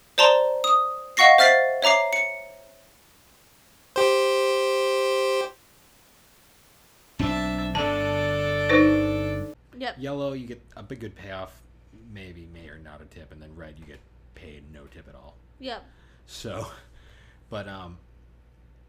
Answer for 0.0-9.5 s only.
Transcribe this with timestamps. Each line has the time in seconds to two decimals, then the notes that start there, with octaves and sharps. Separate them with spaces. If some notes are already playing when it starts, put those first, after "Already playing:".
0.18 C5 D5 A5 A#5 C6
0.64 D#6
1.17 D#5 F5 F#5 C#6 A#6 C7
1.38 C5 E5 F6 A6 B6 C7
1.82 C#5 E5 A#5 D6 C7
2.13 C#7
3.96 G4 C5
7.19 B1 C4 D4 E5 A5
7.75 G1 D3 D4 A4 A5
8.69 D#4 B4 C5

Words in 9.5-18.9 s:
Yep. Yellow, you get a big good payoff, maybe may or not a tip, and then red, you get paid no tip at all. Yep. So, but um,